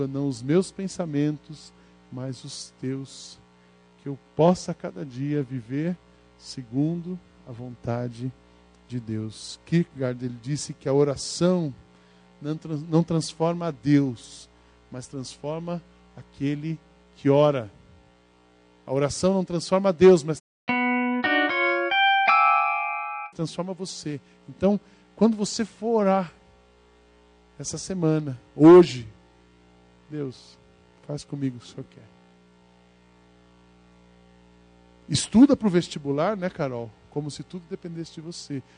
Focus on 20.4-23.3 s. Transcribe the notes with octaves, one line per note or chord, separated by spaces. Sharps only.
B3
D4 D#4 F#4
F4 C#5
G5
F5 G5 G#5 D6 E6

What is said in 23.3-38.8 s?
transforma você. Então, quando você for orar essa semana, hoje, Deus, faz comigo o que o Senhor quer. Estuda para o vestibular, né, Carol? Como se tudo dependesse de você.